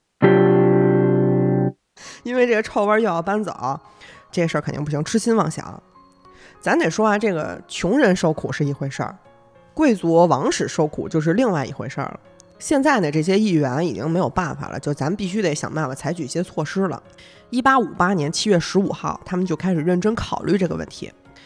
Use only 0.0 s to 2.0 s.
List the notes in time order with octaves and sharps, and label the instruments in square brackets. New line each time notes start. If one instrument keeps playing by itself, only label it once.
[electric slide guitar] C3 F#3 D4 F4 G4